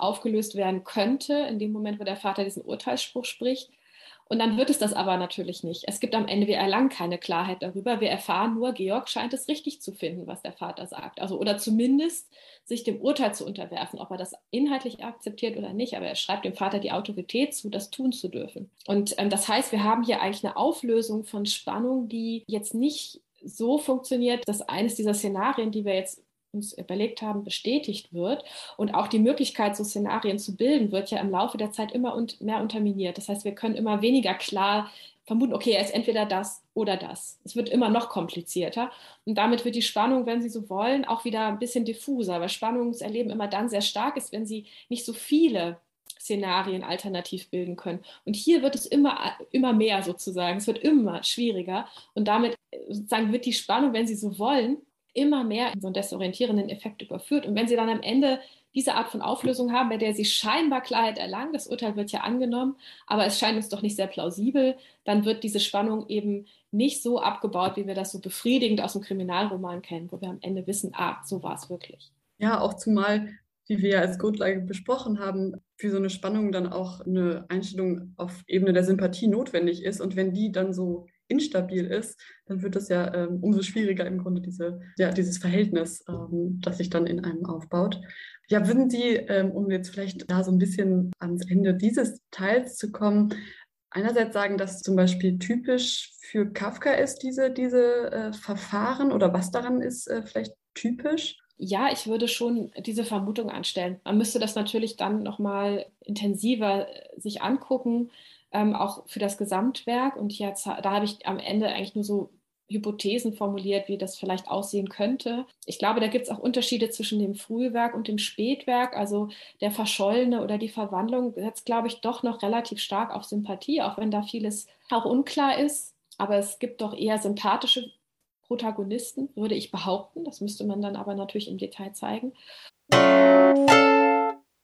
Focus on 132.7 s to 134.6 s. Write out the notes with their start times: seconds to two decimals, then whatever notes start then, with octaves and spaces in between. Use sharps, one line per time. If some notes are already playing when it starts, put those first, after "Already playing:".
132.92 F#3 A3 C#4 F4
133.68 A4 F5 A5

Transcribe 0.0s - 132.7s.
aufgelöst werden könnte, in dem Moment, wo der Vater diesen Urteilsspruch spricht. Und dann wird es das aber natürlich nicht. Es gibt am Ende, wir erlangen keine Klarheit darüber. Wir erfahren nur, Georg scheint es richtig zu finden, was der Vater sagt. Also, oder zumindest sich dem Urteil zu unterwerfen, ob er das inhaltlich akzeptiert oder nicht. Aber er schreibt dem Vater die Autorität zu, das tun zu dürfen. Und ähm, das heißt, wir haben hier eigentlich eine Auflösung von Spannung, die jetzt nicht so funktioniert, dass eines dieser Szenarien, die wir jetzt uns überlegt haben, bestätigt wird. Und auch die Möglichkeit, so Szenarien zu bilden, wird ja im Laufe der Zeit immer und mehr unterminiert. Das heißt, wir können immer weniger klar vermuten, okay, er ist entweder das oder das. Es wird immer noch komplizierter. Und damit wird die Spannung, wenn Sie so wollen, auch wieder ein bisschen diffuser, weil Spannungserleben immer dann sehr stark ist, wenn Sie nicht so viele Szenarien alternativ bilden können. Und hier wird es immer, immer mehr sozusagen. Es wird immer schwieriger. Und damit sozusagen wird die Spannung, wenn Sie so wollen, immer mehr in so einen desorientierenden Effekt überführt. Und wenn Sie dann am Ende diese Art von Auflösung haben, bei der Sie scheinbar Klarheit erlangen, das Urteil wird ja angenommen, aber es scheint uns doch nicht sehr plausibel, dann wird diese Spannung eben nicht so abgebaut, wie wir das so befriedigend aus dem Kriminalroman kennen, wo wir am Ende wissen, ah, so war es wirklich. Ja, auch zumal, wie wir ja als Grundlage besprochen haben, für so eine Spannung dann auch eine Einstellung auf Ebene der Sympathie notwendig ist. Und wenn die dann so instabil ist, dann wird es ja ähm, umso schwieriger im Grunde diese, ja, dieses Verhältnis, ähm, das sich dann in einem aufbaut. Ja, würden Sie, ähm, um jetzt vielleicht da so ein bisschen ans Ende dieses Teils zu kommen, einerseits sagen, dass zum Beispiel typisch für Kafka ist, diese, diese äh, Verfahren oder was daran ist äh, vielleicht typisch? Ja, ich würde schon diese Vermutung anstellen. Man müsste das natürlich dann nochmal intensiver äh, sich angucken ähm, auch für das Gesamtwerk. Und jetzt, da habe ich am Ende eigentlich nur so Hypothesen formuliert, wie das vielleicht aussehen könnte. Ich glaube, da gibt es auch Unterschiede zwischen dem Frühwerk und dem Spätwerk. Also der Verschollene oder die Verwandlung setzt, glaube ich, doch noch relativ stark auf Sympathie, auch wenn da vieles auch unklar ist. Aber es gibt doch eher sympathische Protagonisten, würde ich behaupten. Das müsste man dann aber natürlich im Detail zeigen.